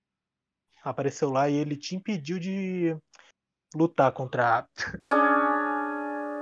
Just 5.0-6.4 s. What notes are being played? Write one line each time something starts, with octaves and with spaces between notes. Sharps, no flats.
C#4 D4 G#4